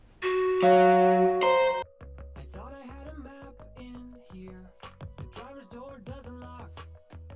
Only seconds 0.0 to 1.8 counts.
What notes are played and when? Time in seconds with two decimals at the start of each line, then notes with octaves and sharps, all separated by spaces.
0.23 F#4
0.63 F#3 C#5 F5
1.43 C5 A#5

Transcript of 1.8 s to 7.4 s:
I thought I had a map in here. The driver's door doesn't lock.